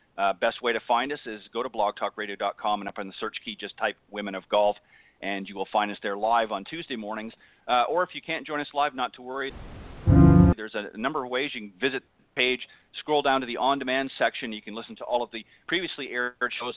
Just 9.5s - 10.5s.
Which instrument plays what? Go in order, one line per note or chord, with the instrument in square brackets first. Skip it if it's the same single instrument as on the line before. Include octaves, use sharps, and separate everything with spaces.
[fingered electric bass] G1 D2 C#4 [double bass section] E3 F3